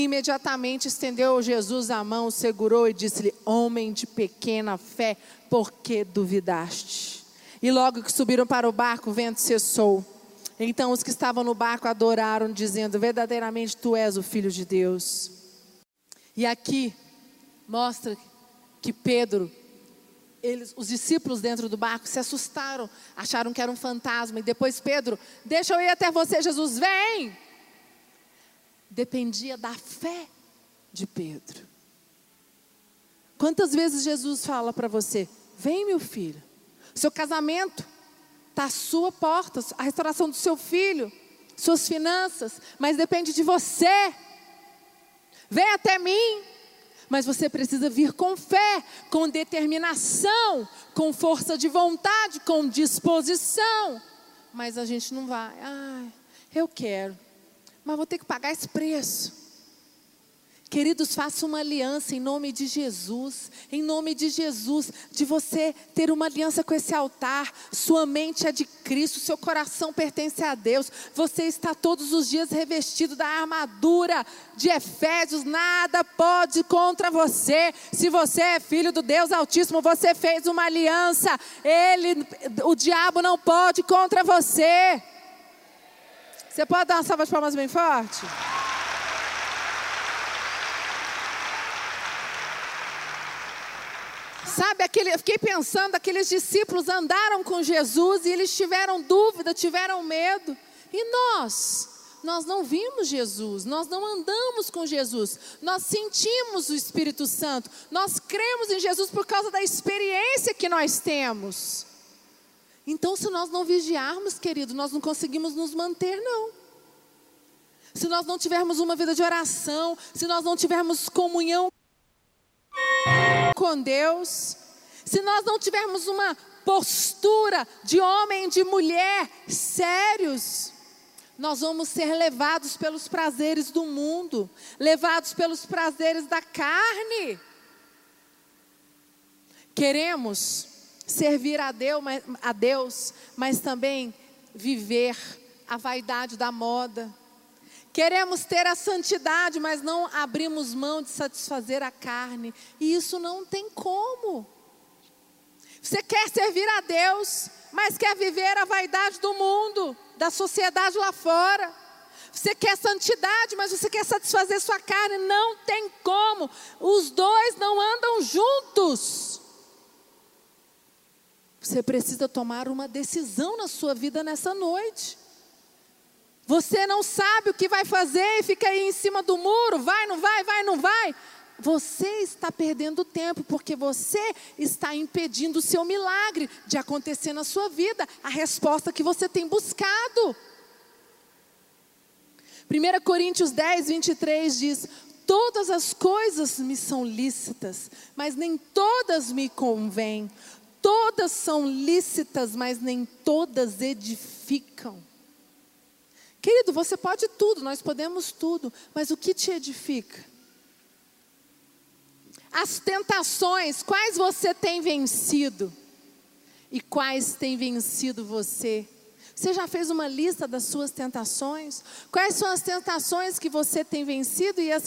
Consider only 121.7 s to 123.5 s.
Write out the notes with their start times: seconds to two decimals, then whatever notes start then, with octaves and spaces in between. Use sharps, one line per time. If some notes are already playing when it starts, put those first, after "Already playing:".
122.74 C5 C#6 A#6
123.06 C2 F#4 F5